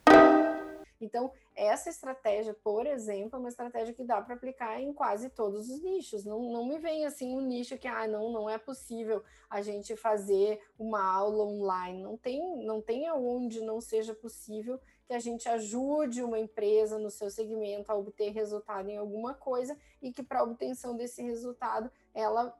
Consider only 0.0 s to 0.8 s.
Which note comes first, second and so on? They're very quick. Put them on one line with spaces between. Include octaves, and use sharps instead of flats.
D#4 G4 E5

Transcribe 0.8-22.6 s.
Então, essa estratégia, por exemplo, é uma estratégia que dá para aplicar em quase todos os nichos. Não, não me vem assim um nicho que, ah, não, não é possível a gente fazer uma aula online. Não tem, não tem aonde não seja possível que a gente ajude uma empresa no seu segmento a obter resultado em alguma coisa e que para obtenção desse resultado ela